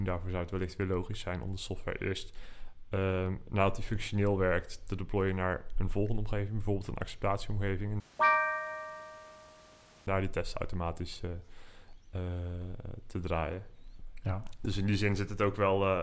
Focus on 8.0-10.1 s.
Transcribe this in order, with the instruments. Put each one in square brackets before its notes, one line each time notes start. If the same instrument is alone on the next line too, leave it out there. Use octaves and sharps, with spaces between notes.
[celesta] D#5 A#5 D6 G6 A#6 D7